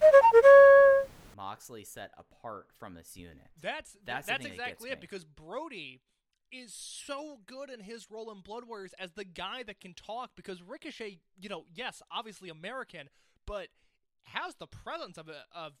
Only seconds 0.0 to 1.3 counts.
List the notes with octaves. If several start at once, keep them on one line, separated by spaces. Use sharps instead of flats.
D#5
C#5
A#5
A#4
C#5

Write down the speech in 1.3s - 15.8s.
Moxley set apart from this unit? That's That's that's, thing that exactly it me. because Brody is so good in his role in Blood Warriors as the guy that can talk because Ricochet, you know, yes, obviously American, but has the presence of a, of